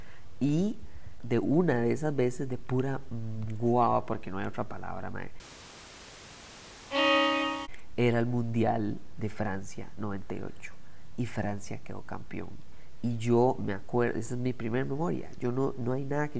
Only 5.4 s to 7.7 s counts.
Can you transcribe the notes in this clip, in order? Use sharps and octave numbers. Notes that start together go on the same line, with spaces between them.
C#4 D#4